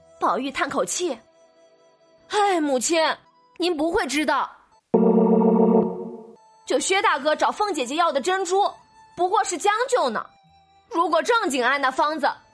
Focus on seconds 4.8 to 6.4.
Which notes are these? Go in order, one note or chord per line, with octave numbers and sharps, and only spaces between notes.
F#3 A3 A#3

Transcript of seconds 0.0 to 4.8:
宝玉叹口气：“哎，母亲，您不会知道，